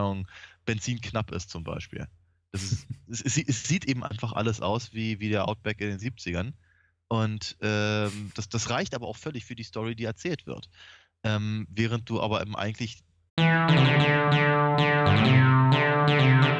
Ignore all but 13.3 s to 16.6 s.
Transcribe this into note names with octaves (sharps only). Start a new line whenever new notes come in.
E3
D3
C3
D3
D3
D3
D3
G2
A2
C3
D3
D3
C3
D3